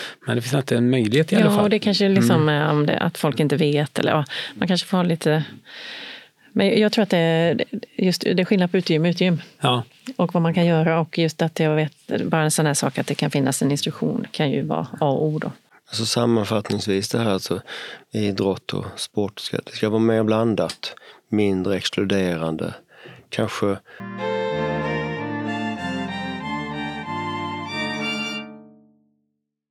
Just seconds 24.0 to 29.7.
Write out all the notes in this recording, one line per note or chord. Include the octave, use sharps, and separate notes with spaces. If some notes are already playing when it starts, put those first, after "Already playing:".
Already playing: A#2 G3 A#3 F4
A4 C5
D#2 D#3 A3 D4 F4
A#4
A2 A3 D4
F5 A5
F2 C3 G3 C4 F5 A5
G5 A#5
D#2 D3 A3 D4 A5 C6
G5 A#5
G2 D#3 A#3 D4 F4 A5 C6
D3 A3 D#4 A#5 D6
D6 F6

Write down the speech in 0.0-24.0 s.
men det finns alltid en möjlighet i alla Ja, fall. och det kanske är liksom eh, om det, att folk inte vet. Eller, ja, man kanske får ha lite... Men jag tror att det är, just, det är skillnad på utegym och utegym. Ja. Och vad man kan göra. Och just att jag vet, bara en sån här sak att det kan finnas en instruktion kan ju vara A och O. Då. Alltså sammanfattningsvis det här alltså idrott och sport ska, det ska vara mer blandat, mindre exkluderande. Kanske,